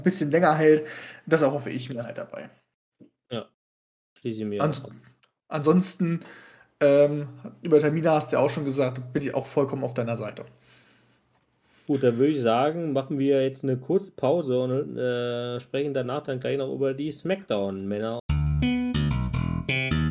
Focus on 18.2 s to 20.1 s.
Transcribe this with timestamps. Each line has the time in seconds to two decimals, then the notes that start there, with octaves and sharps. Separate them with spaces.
18.29 D2
18.62 B3
18.94 D2
19.10 B1
19.33 E1
19.69 C3
19.91 D#2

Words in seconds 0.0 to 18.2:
bisschen länger hält. Das erhoffe ich mir halt dabei. Schließe mir. Ans ansonsten, ähm, über Termine hast du ja auch schon gesagt, bin ich auch vollkommen auf deiner Seite. Gut, dann würde ich sagen, machen wir jetzt eine kurze Pause und äh, sprechen danach dann gleich noch über die Smackdown-Männer